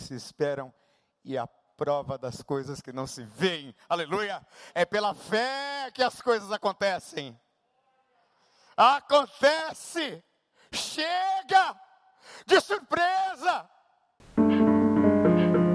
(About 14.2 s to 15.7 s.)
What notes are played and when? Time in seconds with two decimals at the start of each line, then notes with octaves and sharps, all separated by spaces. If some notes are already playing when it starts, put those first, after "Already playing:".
14.37 G2 A3
14.60 A3
14.67 G2
14.82 A3
14.96 G2
15.04 G#3
15.25 F3
15.54 F3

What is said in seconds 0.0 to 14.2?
se esperam e a prova das coisas que não se veem. Aleluia! É pela fé que as coisas acontecem. Acontece! Chega! De surpresa!